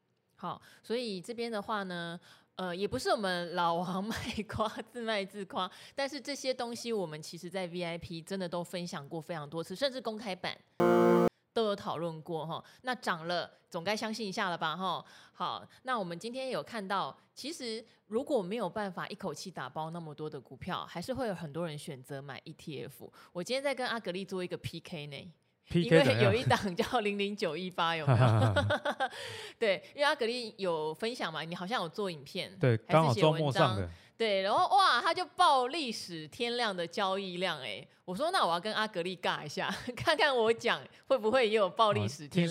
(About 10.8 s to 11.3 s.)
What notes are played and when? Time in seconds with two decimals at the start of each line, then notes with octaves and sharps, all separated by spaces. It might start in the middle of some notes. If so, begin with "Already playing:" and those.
Already playing: A#2 F3